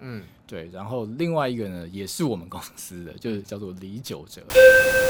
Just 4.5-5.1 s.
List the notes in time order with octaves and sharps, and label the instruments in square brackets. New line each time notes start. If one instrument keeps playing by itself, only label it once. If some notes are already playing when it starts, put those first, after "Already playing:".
[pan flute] C5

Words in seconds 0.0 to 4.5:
嗯，对。然后另外一个呢，也是我们公司的，就是叫做李九哲。